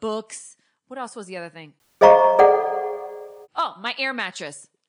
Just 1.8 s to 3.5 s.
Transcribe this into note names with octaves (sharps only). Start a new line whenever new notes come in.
G#4 C5 D#5 F5 A#5 C#6
G#4 A4 D5 F#5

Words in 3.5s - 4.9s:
Oh, my air mattress.